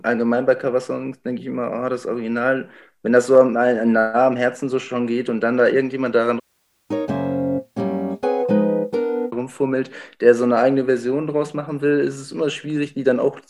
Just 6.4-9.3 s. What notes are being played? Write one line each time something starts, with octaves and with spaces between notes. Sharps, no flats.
D#4 A#4 C#5
F#2 C#3 A#3 C#4 C5 E5
F#2 F3 G3 A#3 C#4
C4 G#4 B4 C#5 F#5 G#5
F3 G#3 D#4 B4
B3 D4 A#4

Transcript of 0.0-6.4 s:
allgemein bei Coversongs denke ich immer, oh, das Original wenn das so ein nah am Herzen so schon geht und dann da irgendjemand daran